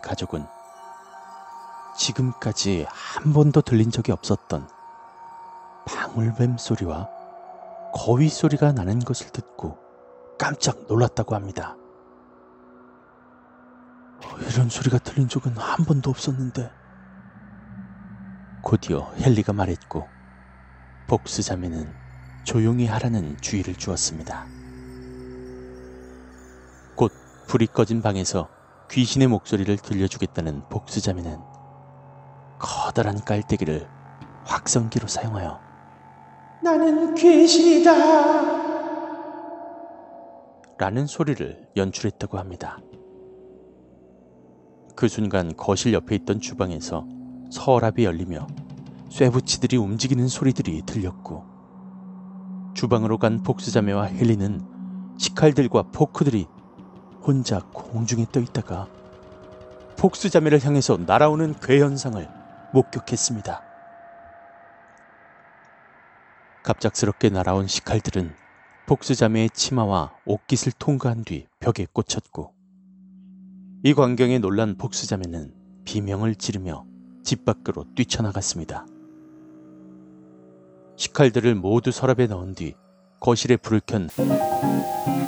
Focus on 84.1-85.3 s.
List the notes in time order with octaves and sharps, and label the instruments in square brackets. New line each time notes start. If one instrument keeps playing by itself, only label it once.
[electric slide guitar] C#3 G3 A#3 [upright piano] C5
[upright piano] D#5
G5
G5
[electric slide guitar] C#3 G3 A#3 [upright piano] G#5
[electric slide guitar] C#3 F3 C4 F4 [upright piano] G5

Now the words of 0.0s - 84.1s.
가족은 지금까지 한 번도 들린 적이 없었던 방울뱀 소리와 거위 소리가 나는 것을 듣고 깜짝 놀랐다고 합니다. 이런 소리가 들린 적은 한 번도 없었는데. 곧이어 헨리가 말했고, 복스 자매는 조용히 하라는 주의를 주었습니다. 불이 꺼진 방에서 귀신의 목소리를 들려주겠다는 복수자매는 커다란 깔때기를 확성기로 사용하여 나는 귀신이다 라는 소리를 연출했다고 합니다. 그 순간 거실 옆에 있던 주방에서 서랍이 열리며 쇠붙이들이 움직이는 소리들이 들렸고 주방으로 간 복수자매와 헬리는 식칼들과 포크들이 혼자 공중에 떠 있다가 복수자매를 향해서 날아오는 괴현상을 목격했습니다. 갑작스럽게 날아온 식칼들은 복수자매의 치마와 옷깃을 통과한 뒤 벽에 꽂혔고 이 광경에 놀란 복수자매는 비명을 지르며 집 밖으로 뛰쳐나갔습니다. 식칼들을 모두 서랍에 넣은 뒤 거실에 불을 켠